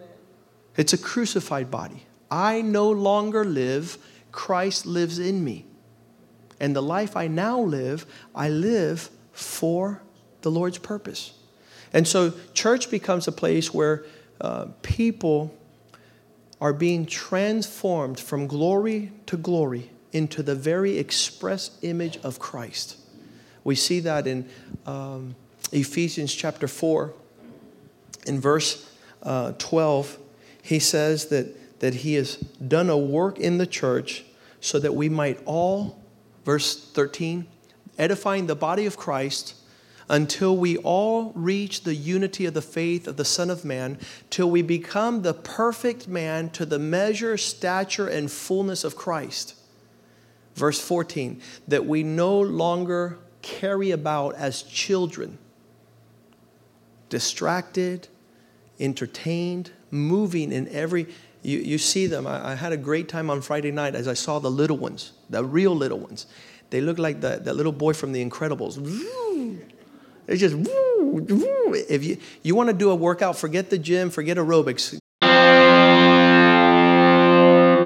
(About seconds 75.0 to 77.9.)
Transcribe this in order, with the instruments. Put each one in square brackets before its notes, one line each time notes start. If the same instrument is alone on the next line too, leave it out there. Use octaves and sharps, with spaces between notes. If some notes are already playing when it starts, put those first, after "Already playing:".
[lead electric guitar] F3 C4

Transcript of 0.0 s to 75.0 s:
It's a crucified body. I no longer live, Christ lives in me. And the life I now live, I live for the Lord's purpose. And so, church becomes a place where uh, people are being transformed from glory to glory into the very express image of Christ. We see that in um, Ephesians chapter 4, in verse uh, 12. He says that, that he has done a work in the church so that we might all verse 13, edifying the body of Christ until we all reach the unity of the faith of the Son of Man, till we become the perfect man to the measure, stature, and fullness of Christ. Verse 14, that we no longer carry about as children, distracted, entertained, moving in every. You, you see them. I, I had a great time on Friday night as I saw the little ones the real little ones. They look like the, that little boy from The Incredibles. It's just if you you want to do a workout, forget the gym, forget aerobics.